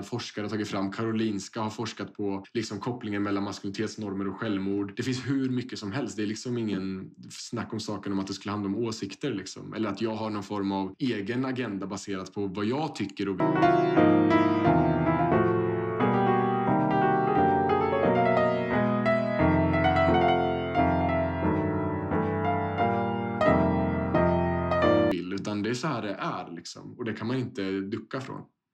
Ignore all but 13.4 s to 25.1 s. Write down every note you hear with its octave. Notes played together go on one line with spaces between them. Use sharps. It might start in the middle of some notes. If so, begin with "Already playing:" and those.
Already playing: C3 D#3 F#3 E4
F#4
F4
G#2 F3 A#3 D#4
E4
E2 C3 D#3 F4
E4
F4
A2 F3 A3 F#4
B2 G3 A#3 G#4
G4
F#4
G4
C3 D#3 G3 A#3
G4
F#4
G#4
F#2 D3 F#3 A#3 G4
G#4
A4
C#5
B2 F#3 A#3 D#5
F5
E5
D#5
B2 G#3
E5
F2 C3 D#3
E5
F#5
E5
C3 F3 A3
F#5
F5
F#5
F2 C3 D#3 F5
F5
E5
G2 D#3 F#3 A3
G2 E3 A3
F5
A#2 G3 A#3 F5
D#5
F2 C3 D#3 G3 A#3 E5
F2 C3 F3 D#5
D#5
G#2 F3 A#3 D5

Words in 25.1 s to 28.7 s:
vill. Utan det är så här det är liksom. Och det kan man inte ducka från.